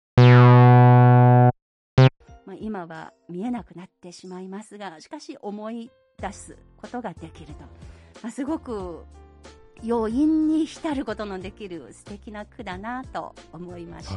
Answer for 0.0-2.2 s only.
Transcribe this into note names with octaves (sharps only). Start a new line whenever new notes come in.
B2
C3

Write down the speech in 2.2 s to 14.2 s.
まあ、今は見えなくなってしまいますが、しかし思い出すことができると。まあ、すごく余韻に浸ることのできる素敵な句だなと思いました。